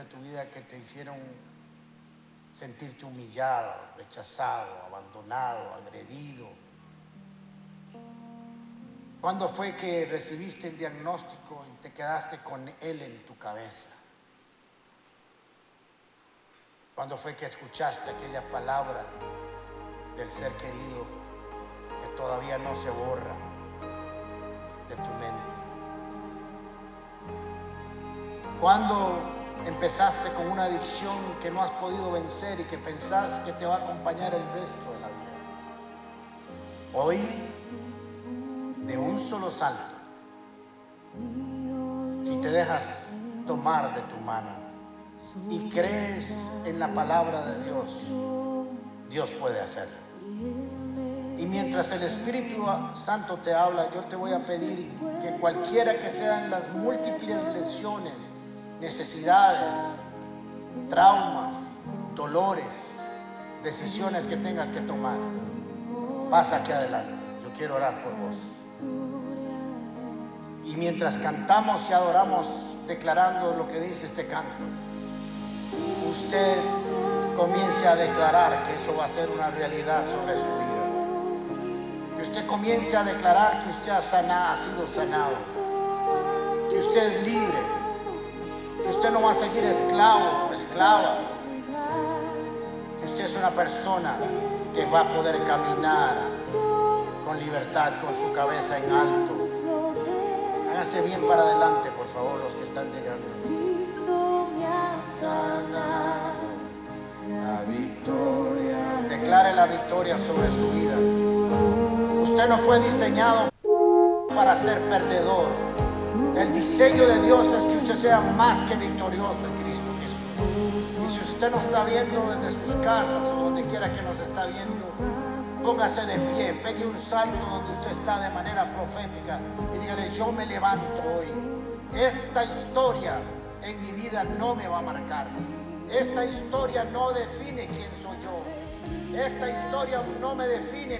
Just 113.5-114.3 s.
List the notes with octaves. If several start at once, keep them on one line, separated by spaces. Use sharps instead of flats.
F4 G#4